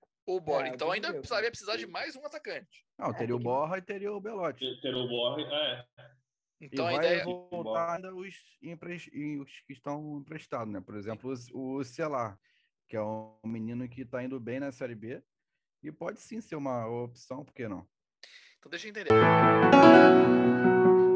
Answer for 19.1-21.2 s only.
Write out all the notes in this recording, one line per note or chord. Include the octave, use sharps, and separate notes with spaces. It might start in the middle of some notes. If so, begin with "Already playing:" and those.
Already playing: A2 A4
E3
E3
F#3 F#4
C#4
B2 E4
F#4
F#3
B2
B2
F#3
F#3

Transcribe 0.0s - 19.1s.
o Borja? É, então ainda precisaria precisar de mais um atacante. Não, teria É, o que- Borra e teria o Belotti. Ter o Borre, é. Então e a vai ideia. voltar ainda os, empre- os que estão emprestados, né? Por exemplo, o Celar, que é um menino que está indo bem na Série B e pode sim ser uma opção, por que não? Então deixa eu entender.